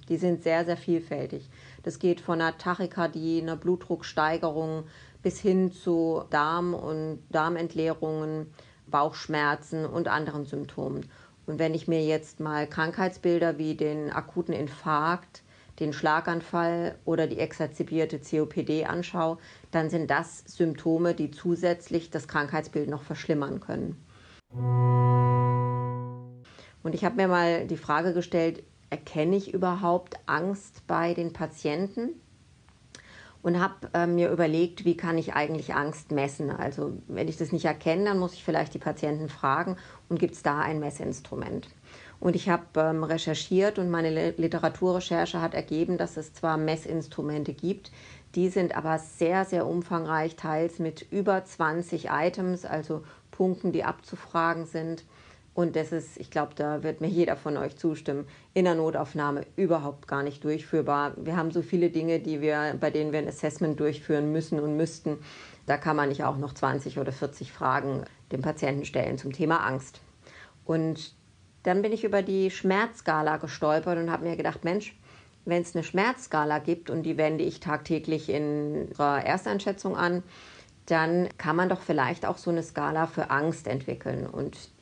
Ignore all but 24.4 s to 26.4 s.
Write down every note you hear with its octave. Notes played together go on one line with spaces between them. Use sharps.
B2 B3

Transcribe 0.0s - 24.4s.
Die sind sehr, sehr vielfältig. Das geht von einer Tachykardie, einer Blutdrucksteigerung bis hin zu Darm- und Darmentleerungen, Bauchschmerzen und anderen Symptomen. Und wenn ich mir jetzt mal Krankheitsbilder wie den akuten Infarkt, den Schlaganfall oder die exazerbierte COPD anschaue, dann sind das Symptome, die zusätzlich das Krankheitsbild noch verschlimmern können.